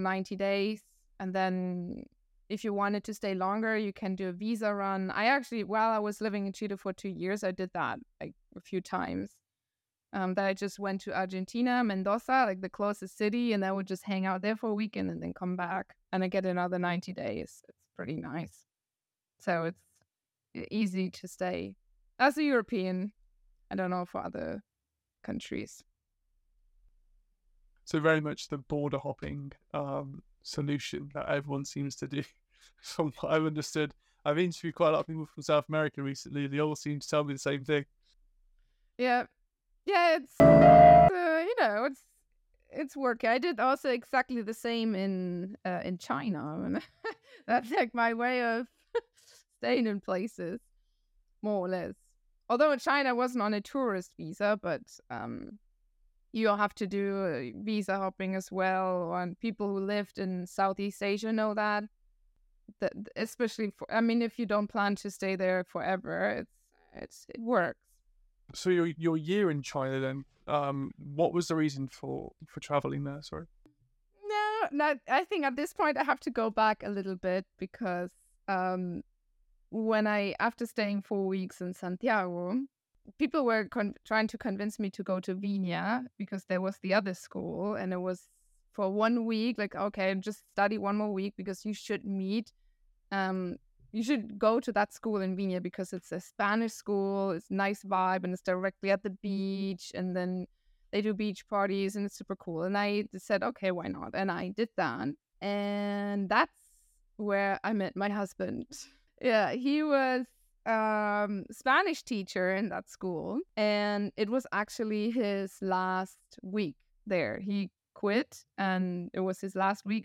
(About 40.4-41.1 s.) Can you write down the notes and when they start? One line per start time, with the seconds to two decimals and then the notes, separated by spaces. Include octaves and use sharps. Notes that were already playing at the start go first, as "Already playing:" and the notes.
Already playing: D2 C#3 E3 D5 E5
40.61 D#5 F5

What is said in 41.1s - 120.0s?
uh, you know, it's it's working. I did also exactly the same in uh, in China, and that's like my way of staying in places more or less. Although in China I wasn't on a tourist visa, but um, you have to do uh, visa hopping as well. And people who lived in Southeast Asia know that. That especially for, I mean, if you don't plan to stay there forever, it's it's it works. So your your year in China then, um, what was the reason for for traveling there? Sorry. No, no. I think at this point I have to go back a little bit because um, when I, after staying four weeks in Santiago, people were con- trying to convince me to go to Viña because there was the other school and it was for one week, like, okay, just study one more week because you should meet um, you should go to that school in Viña because it's a Spanish school. It's nice vibe and it's directly at the beach. And then they do beach parties and it's super cool. And I said, okay, why not? And I did that. And that's where I met my husband. Yeah, he was um Spanish teacher in that school and it was actually his last week there. He quit and it was his last week